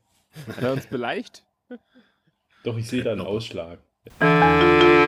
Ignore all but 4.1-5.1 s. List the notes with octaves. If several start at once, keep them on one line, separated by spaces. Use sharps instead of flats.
D3 E3
E2
F4
F4